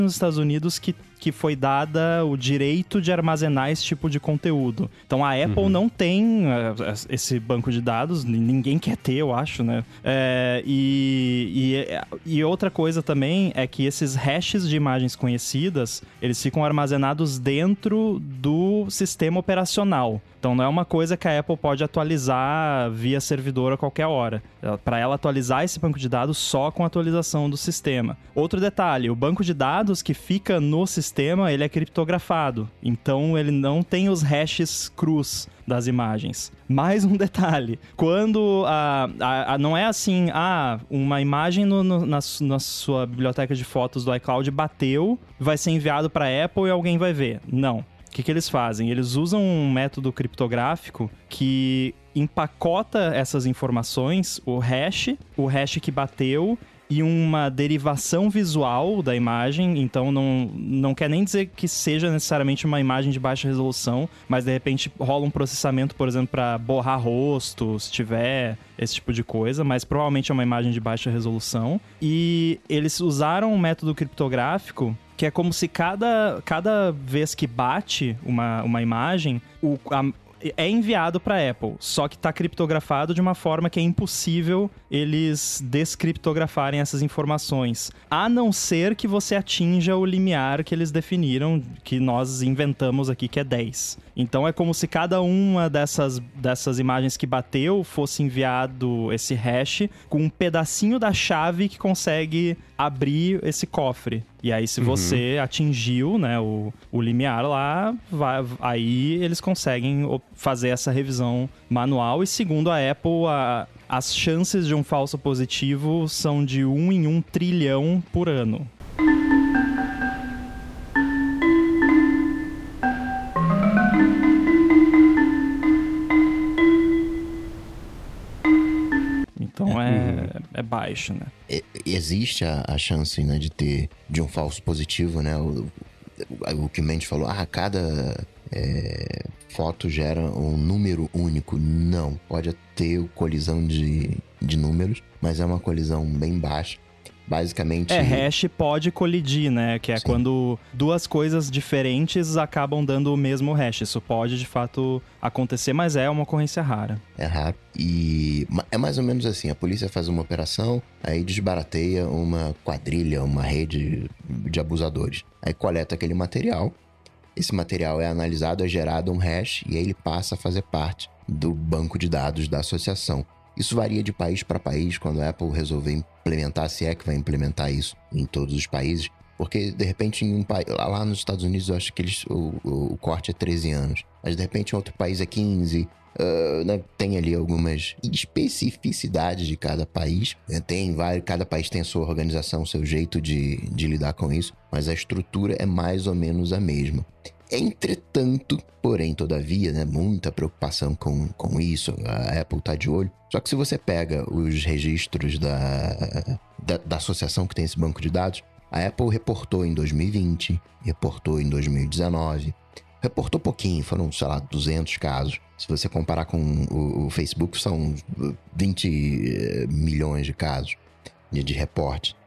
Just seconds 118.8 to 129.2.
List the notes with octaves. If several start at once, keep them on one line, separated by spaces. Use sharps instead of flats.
D#4
C#4
C#4
B3
B3
B3
C#4
E4
C#4
D#4
B3
E3
G3
G#3
A#3
D#4
C#4
D#4
E4
D#4
D#4
C#4
D#4
D#4
E4
D#4
C#4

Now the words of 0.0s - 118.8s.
nos Estados Unidos que que foi dada o direito de armazenar esse tipo de conteúdo. Então a Apple uhum. não tem uh, esse banco de dados, ninguém quer ter, eu acho, né? É, e, e, e, outra coisa também é que esses hashes de imagens conhecidas, eles ficam armazenados dentro do sistema operacional. Então não é uma coisa que a Apple pode atualizar via servidor a qualquer hora. Para ela atualizar esse banco de dados só com a atualização do sistema. Outro detalhe, o banco de dados que fica no sistema, ele é criptografado. Então ele não tem os hashes crus das imagens. Mais um detalhe, quando a, a, a não é assim, ah, uma imagem no, no, na, na sua biblioteca de fotos do iCloud bateu, vai ser enviado para a Apple e alguém vai ver. Não o que, que eles fazem? Eles usam um método criptográfico que empacota essas informações, o hash, o hash que bateu e uma derivação visual da imagem, então não, não quer nem dizer que seja necessariamente uma imagem de baixa resolução, mas de repente rola um processamento, por exemplo, para borrar rosto, se tiver esse tipo de coisa, mas provavelmente é uma imagem de baixa resolução. E eles usaram um método criptográfico que é como se cada, cada vez que bate uma, uma imagem, o, a, é enviado para Apple, só que está criptografado de uma forma que é impossível eles descriptografarem essas informações, a não ser que você atinja o limiar que eles definiram, que nós inventamos aqui, que é 10. Então é como se cada uma dessas, dessas imagens que bateu fosse enviado esse hash com um pedacinho da chave que consegue abrir esse cofre. E aí, se uhum. você atingiu né, o, o limiar lá, vai, aí eles conseguem fazer essa revisão manual. E segundo a Apple, a, as chances de um falso positivo são de 1 em 1 trilhão por ano.